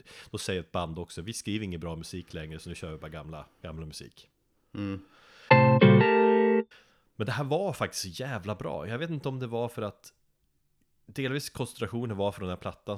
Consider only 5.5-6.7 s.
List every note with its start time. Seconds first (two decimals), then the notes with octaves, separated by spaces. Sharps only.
5.51 A2 C3 C5 A5
5.81 A#2 C#3 G3 F#4 A4 C5
6.00 A3 G4 A#4 A5